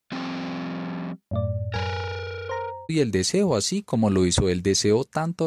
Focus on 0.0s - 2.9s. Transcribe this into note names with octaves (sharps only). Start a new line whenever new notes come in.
F3 G3 C4
F#2 A2 D5
F#2 A#4 B4 G#5
C5 A#5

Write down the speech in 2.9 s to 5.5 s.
y el deseo, así como lo hizo él. Deseó tanto